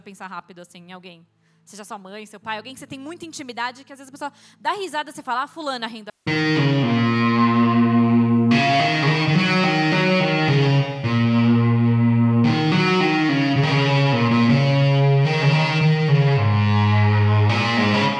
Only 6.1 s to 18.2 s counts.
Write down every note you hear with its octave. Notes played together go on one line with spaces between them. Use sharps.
D#3
C#3
A#2
C#3
D#3
C#3
D#3
D#3
F#3
D#3
F#3
D#3
C#3
A#2
D#3
F#3
D#3
C#3
C#3
D#3
C#3
A#2
A#2
C#3
D#3
C#3
D#3
D#3
C#3
G#2
A#2
G#2
C#3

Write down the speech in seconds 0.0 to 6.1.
pensar rápido assim em alguém? Seja sua mãe, seu pai, alguém que você tem muita intimidade, que às vezes a pessoa dá risada, você fala, ah, fulana rindo